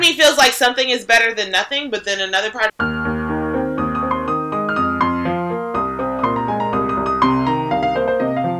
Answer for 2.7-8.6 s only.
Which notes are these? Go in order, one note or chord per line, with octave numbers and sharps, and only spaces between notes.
D#2 F6
D#2
D#3
C4
D#2 D#6
D#6
C4
C6
D#3 D#6
G#3 D#6
F6
F2 D#6
F2 C6
F3
A#3
C2 D#6
C4 D#6
D#6
A#2 C6
A#5
G#3 G#5
A#5
C2 D#6
D#6
C2
D#6
C3 C6
D#3 A#5
C2 F5
F5
A#3 C5
C5
C3 D#5
F5
F3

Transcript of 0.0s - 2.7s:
me feels like something is better than nothing, but then another part